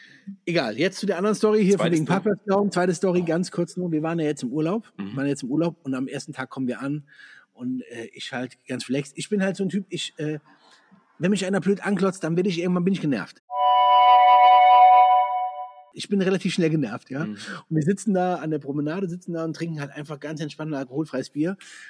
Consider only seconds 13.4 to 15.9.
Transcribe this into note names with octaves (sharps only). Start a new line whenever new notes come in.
D5 F#5 B5